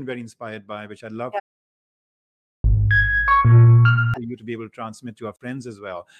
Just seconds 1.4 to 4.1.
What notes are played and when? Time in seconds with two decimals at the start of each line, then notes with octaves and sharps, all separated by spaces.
2.64 G#1
2.91 G#6
3.28 C#6
3.45 A#2
3.85 F6